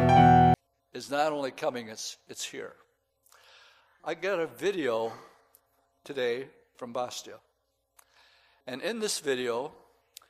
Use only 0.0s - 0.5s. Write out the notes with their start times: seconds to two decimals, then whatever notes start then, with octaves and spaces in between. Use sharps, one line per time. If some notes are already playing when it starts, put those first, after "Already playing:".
Already playing: E2 B2 E5
0.09 G5
0.16 E2 F#5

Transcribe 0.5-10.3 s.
is not only coming, it's, it's here. I got a video today from Bastia. And in this video,